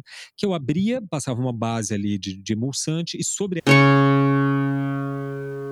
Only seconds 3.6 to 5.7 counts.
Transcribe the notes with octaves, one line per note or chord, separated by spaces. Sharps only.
C#3 C#5 C#6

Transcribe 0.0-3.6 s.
que eu abria, passava uma base ali de, de emulsante e sobre